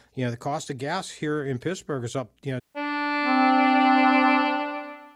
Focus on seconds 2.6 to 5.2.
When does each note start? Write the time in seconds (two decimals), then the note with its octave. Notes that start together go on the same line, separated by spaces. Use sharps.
2.76 D4
3.23 C4